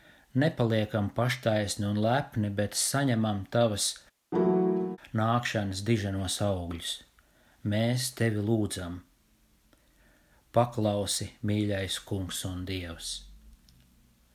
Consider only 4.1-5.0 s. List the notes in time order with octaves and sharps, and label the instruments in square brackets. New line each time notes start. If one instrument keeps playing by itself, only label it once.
[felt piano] E3 F#3 A3 A#3 E4 F#4